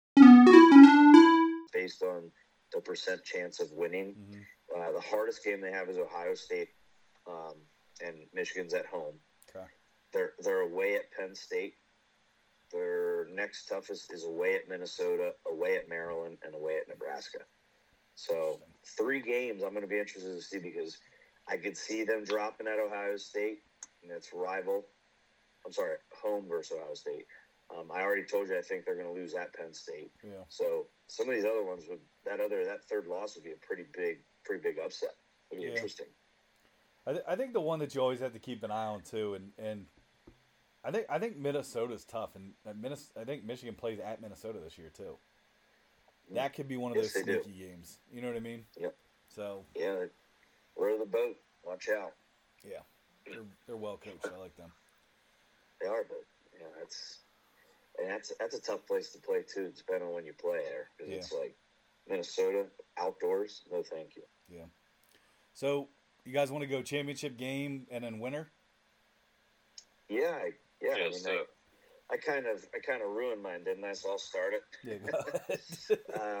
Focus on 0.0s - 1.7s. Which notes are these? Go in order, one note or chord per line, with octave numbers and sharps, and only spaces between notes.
C#4
B3
F#4
E4
C#4
D4
E4